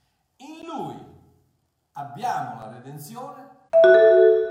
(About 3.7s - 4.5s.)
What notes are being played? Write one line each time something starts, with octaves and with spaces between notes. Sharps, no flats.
E5
F#4
A4